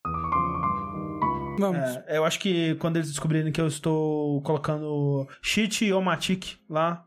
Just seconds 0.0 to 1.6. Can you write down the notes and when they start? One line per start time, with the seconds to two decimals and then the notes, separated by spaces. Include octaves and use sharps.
0.05 E2 D#6
0.14 D6
0.24 C#6
0.32 C#3 F3 C6 D6
0.54 C#6
0.63 G2 C6 D6
0.93 D#3 G3
1.22 C#2 B5 C#6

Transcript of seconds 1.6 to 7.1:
Vamos. É, eu acho que quando eles descobrirem que eu estou colocando cheat ou matic lá